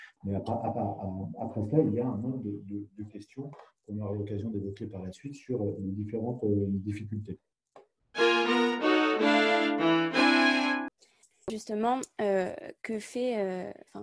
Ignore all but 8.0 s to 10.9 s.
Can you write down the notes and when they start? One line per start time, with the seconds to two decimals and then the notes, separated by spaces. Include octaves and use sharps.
8.16 A#3 F4 A#4 G#5
8.46 B3 A#4 A#5
8.82 D#4 F#4 A4 C#5
9.19 A3 D4 E4 F5
9.81 E3
10.14 C4 D4 E4 G#5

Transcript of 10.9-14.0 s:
Justement, euh, que fait, euh,